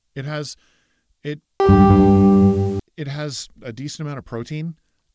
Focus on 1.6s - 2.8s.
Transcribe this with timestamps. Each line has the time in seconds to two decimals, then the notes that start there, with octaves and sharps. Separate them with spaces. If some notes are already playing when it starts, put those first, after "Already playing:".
Already playing: G4
1.69 G2
1.90 G2